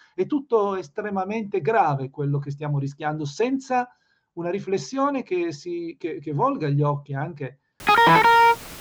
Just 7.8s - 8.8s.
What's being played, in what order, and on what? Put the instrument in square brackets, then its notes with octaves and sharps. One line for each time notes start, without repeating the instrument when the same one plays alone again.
[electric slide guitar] G#4
A#4
E3
A4
A#4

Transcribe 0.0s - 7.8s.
È tutto estremamente grave quello che stiamo rischiando, senza una riflessione che, si, che, che volga gli occhi anche